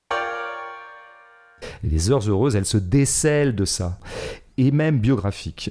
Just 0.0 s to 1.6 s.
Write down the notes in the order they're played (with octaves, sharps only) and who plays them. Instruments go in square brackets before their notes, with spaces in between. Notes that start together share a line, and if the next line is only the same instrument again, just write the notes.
[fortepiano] F4 A#4 C#5 D5 G5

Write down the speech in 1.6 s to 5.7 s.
Et les heures heureuses, elles se décèlent de ça et même biographique.